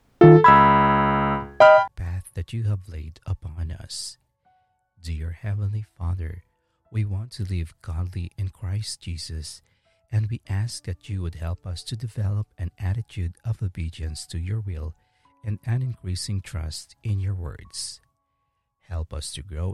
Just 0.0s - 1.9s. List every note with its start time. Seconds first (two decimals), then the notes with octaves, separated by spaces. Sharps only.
0.21 D#3 F4 A4
0.44 C#2 B5 E6 G#6
1.60 D#5 G5 B5 F6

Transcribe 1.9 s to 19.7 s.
path that you have laid upon us. Dear Heavenly Father, we want to live godly in Christ Jesus, and we ask that you would help us to develop an attitude of obedience to your will and an increasing trust in your words. Help us to grow